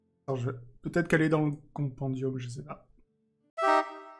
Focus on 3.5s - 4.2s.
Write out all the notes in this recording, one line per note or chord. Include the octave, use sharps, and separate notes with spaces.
D#4 G4 E5